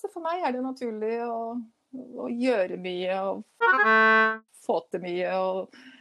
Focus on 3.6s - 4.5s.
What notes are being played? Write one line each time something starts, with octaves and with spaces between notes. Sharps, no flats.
A#4
F#4
C4
G#4
A3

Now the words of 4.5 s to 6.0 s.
få til mye. Og